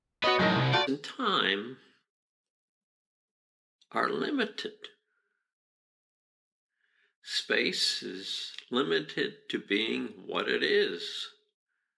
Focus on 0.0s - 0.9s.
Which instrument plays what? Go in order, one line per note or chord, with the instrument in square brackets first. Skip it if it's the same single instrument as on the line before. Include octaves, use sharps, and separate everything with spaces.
[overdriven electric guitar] B3 B4 [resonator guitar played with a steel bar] F#4 C#5 D#5
[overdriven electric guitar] F#2 A2 [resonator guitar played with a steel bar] G#3 D#4 A#4
[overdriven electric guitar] C2
[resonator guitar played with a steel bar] A3 F4 F#4 [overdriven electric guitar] D5